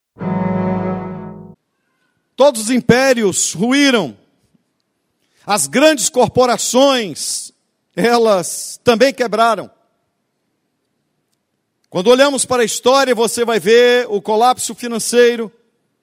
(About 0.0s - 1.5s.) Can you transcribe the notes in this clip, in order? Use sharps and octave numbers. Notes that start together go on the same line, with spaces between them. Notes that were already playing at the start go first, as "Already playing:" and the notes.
G#1 E3 F#3 G#3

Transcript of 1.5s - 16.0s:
Todos os impérios ruíram. As grandes corporações, elas também quebraram. Quando olhamos para a história, você vai ver o colapso financeiro